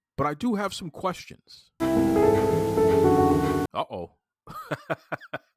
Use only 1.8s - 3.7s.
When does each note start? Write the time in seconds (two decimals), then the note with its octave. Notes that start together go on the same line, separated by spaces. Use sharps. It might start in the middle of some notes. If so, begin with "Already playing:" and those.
Already playing: C2 E4
1.96 C2
2.16 G#4
2.23 G#2 A4
2.50 E3
2.76 F#2 A4
2.91 G#4
3.03 D3 F#4
3.18 F#4
3.30 D#2 F#4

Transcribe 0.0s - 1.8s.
But I do have some questions.